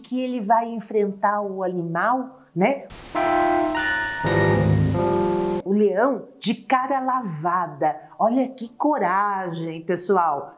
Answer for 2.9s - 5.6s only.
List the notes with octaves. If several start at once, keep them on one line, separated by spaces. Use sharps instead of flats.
D#4 F4 E5 G5
A#5 F#6 A6
G#1 E3 F3 G3 A#6
G#1 D2
F3 G3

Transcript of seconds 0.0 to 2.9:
que ele vai enfrentar o animal né?